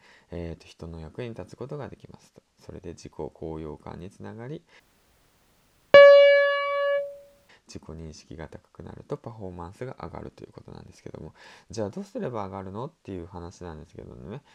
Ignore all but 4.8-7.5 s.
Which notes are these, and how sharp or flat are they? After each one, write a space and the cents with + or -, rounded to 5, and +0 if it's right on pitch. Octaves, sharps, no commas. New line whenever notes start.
C#5 +35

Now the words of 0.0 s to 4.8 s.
えーと人の役に立つことができますと。それで自己高揚感につながり